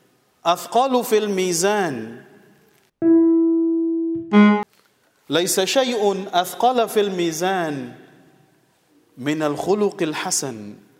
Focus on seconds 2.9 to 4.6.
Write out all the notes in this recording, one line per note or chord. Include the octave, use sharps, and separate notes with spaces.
E4
G#3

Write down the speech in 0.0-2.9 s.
أثقل في الميزان